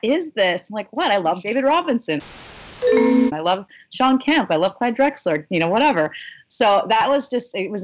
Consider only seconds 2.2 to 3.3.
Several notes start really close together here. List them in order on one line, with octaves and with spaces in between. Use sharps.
B4 A4 C4 A#3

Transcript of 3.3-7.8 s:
I love Shawn Kemp. I love Clyde Drexler, you know, whatever. So that was just it was